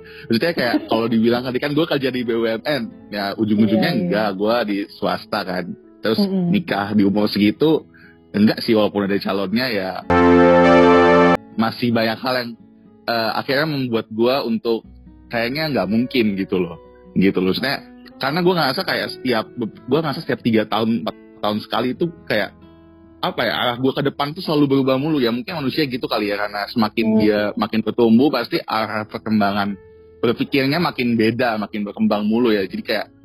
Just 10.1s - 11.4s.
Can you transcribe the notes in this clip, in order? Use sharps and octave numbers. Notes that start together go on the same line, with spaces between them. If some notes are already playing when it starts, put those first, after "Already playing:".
Already playing: F2 F3 C4 A4
A4 D5